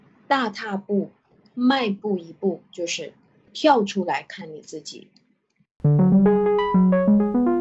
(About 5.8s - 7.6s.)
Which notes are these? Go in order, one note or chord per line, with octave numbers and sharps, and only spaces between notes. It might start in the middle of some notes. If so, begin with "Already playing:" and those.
D3
F#3
G3
G#4
G#4
B5
F#3
C#5
G#3
G#4
B3
F4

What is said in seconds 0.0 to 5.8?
大踏步迈步一步，就是。跳出来看你自己，